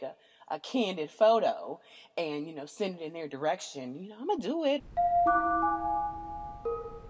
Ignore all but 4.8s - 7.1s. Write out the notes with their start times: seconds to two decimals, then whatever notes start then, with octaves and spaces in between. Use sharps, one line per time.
4.97 F5
5.26 E4 F5 D6 F#6
5.62 G#5
6.65 A#4